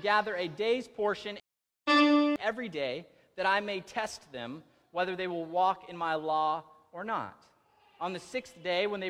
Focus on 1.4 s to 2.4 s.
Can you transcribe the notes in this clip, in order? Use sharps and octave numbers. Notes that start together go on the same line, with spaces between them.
D4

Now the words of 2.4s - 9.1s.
every day, that I may test them whether they will walk in my law or not. On the sixth day, when they